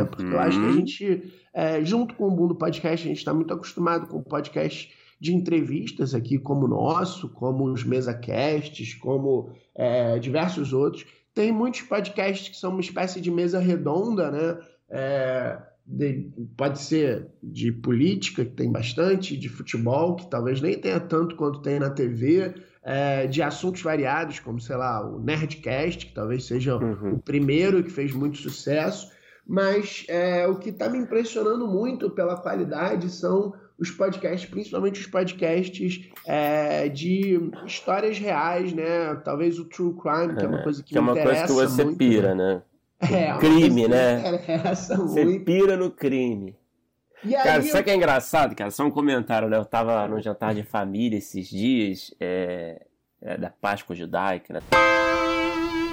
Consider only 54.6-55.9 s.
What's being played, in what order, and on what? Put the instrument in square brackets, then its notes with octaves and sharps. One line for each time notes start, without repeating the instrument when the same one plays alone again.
[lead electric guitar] E4 [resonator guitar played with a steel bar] C5 [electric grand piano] A5 D#6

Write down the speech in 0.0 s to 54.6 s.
Porque eu acho que a uhum. gente, é, junto com o mundo podcast, a gente está muito acostumado com podcast de entrevistas aqui, como o nosso, como os MesaCasts, como é, diversos outros. Tem muitos podcasts que são uma espécie de mesa redonda, né? É, de, pode ser de política, que tem bastante, de futebol, que talvez nem tenha tanto quanto tem na TV, é, de assuntos variados, como, sei lá, o Nerdcast, que talvez seja uhum. o primeiro que fez muito sucesso. Mas é, o que está me impressionando muito pela qualidade são os podcasts, principalmente os podcasts é, de histórias reais, né? Talvez o True Crime, que é uma é, coisa que, que me interessa. Que é uma coisa que você muito, pira, né? né? É, crime, né? Você muito. pira no crime. E cara, sabe o eu... que é engraçado, cara? Só um comentário, né? Eu tava no jantar de família esses dias, é, é, da Páscoa judaica, né?